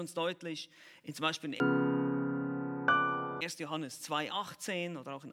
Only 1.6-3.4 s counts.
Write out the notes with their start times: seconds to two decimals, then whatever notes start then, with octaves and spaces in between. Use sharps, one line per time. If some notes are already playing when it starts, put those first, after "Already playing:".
Already playing: C#3 F3 B3 F6
2.88 D6 F#6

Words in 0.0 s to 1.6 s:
uns deutlich in zum Beispiel in